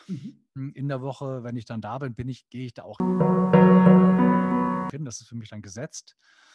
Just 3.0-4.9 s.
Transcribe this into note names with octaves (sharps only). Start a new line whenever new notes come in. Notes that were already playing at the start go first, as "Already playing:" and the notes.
Already playing: F#3 B3
F#3
F#3
F#3
B3
B3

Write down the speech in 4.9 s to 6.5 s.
hin. Das ist für mich dann gesetzt.